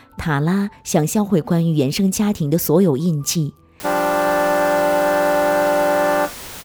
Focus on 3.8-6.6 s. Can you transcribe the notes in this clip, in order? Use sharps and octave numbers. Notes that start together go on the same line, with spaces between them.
F3 G3 D4